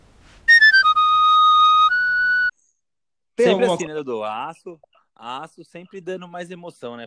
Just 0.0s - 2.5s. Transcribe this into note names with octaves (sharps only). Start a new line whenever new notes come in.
A#6
A6
G6
D#6
D#6
F#6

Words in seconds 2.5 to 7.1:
Tem sempre alguma... assim, né, Dudu? Aço, aço sempre dando mais emoção, né?